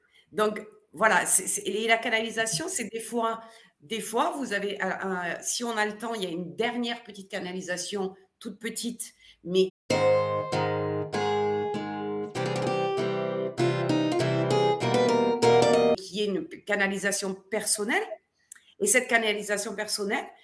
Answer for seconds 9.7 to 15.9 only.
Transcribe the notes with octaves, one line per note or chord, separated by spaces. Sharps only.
G#2 D#3 G#3 C5
G#2 D#3 G#3
G#2 D#3 G#3 G#4
G#2 D#3 G#3
C3 E3 G3 C4 G4
G#4
G4
G#4
G4
C3 E3 G3 C4
C3 E3 G3 C4 F4
D#4
F4
C3 E3 G3 C4 E4
G#4
E2 B2 G3 A#3 A#4
B4
A#4
E2 B2 G3 A#3 A#4
D5
D#5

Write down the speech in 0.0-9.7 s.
Donc, voilà, et la canalisation, c'est des fois, des fois, vous avez, si on a le temps, il y a une dernière petite canalisation, toute petite, mais